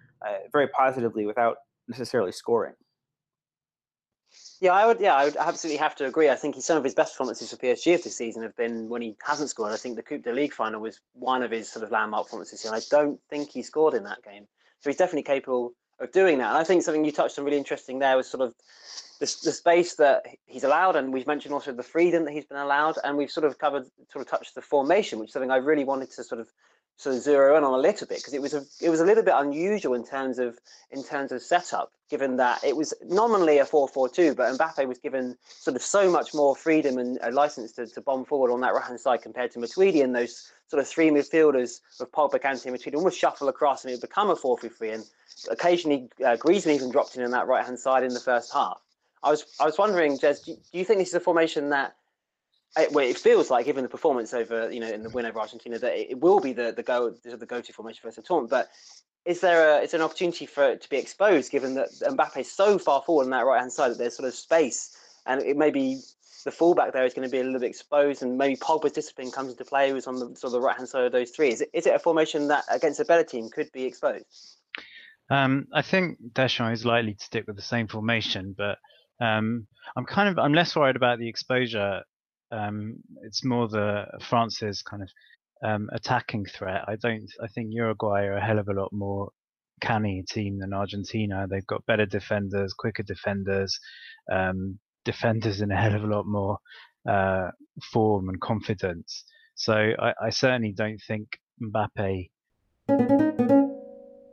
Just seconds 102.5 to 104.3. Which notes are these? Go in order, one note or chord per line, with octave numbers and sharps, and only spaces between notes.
C#4
B3
C#4
D#4
B3
C#4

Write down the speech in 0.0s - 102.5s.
uh, very positively without necessarily scoring. Yeah, I would. Yeah, I would absolutely have to agree. I think some of his best performances for PSG this season have been when he hasn't scored. I think the Coupe de Ligue final was one of his sort of landmark performances, and I don't think he scored in that game. So he's definitely capable of doing that. And I think something you touched on really interesting there was sort of the, the space that he's allowed, and we've mentioned also the freedom that he's been allowed, and we've sort of covered, sort of touched the formation, which is something I really wanted to sort of sort of zero in on a little bit because it was a it was a little bit unusual in terms of in terms of setup, given that it was nominally a 4-4-2, but Mbappe was given sort of so much more freedom and a license to, to bomb forward on that right hand side compared to Matuidi and those sort of three midfielders of Pogba, Kante, and Matuidi almost shuffle across and it would become a 4-3-3 and occasionally uh, Griezmann even dropped in on that right hand side in the first half. I was I was wondering, Jez, do, do you think this is a formation that it, well, it feels like, given the performance over, you know, in the win over Argentina, that it, will be the the go the go to formation for the tournament. But is there a is an opportunity for it to be exposed, given that Mbappe is so far forward on that right hand side that there's sort of space, and it may be the fullback there is going to be a little bit exposed, and maybe Pogba's discipline comes into play, who's on the sort of the right hand side of those three. Is it is it a formation that against a better team could be exposed? Um, I think Deschamps is likely to stick with the same formation, but um, I'm kind of I'm less worried about the exposure um, it's more the France's kind of um, attacking threat. I don't. I think Uruguay are a hell of a lot more canny team than Argentina. They've got better defenders, quicker defenders, um, defenders in a hell of a lot more uh, form and confidence. So I, I, certainly don't think Mbappe